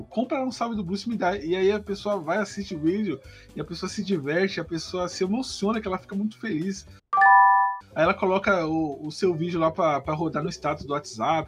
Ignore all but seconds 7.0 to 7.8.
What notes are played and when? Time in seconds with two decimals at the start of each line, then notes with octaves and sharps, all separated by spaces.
7.13 D6
7.17 G5
7.21 A6
7.26 B5